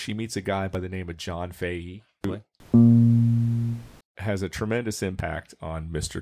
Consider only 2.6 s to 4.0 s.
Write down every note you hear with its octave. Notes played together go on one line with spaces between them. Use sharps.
A#2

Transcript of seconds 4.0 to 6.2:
has a tremendous impact on Mr.